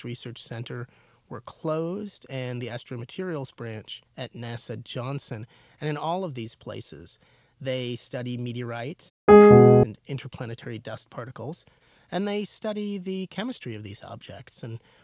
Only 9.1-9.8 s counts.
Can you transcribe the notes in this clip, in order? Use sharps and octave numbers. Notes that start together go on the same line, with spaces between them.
G#3 G#4
B2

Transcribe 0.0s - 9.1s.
Research Center were closed, and the astromaterials branch at NASA Johnson. And in all of these places, they study meteorites